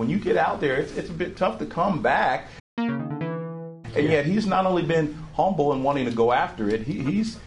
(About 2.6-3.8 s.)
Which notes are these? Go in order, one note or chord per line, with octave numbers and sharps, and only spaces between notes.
A#3
C#3
D#3
D3
E3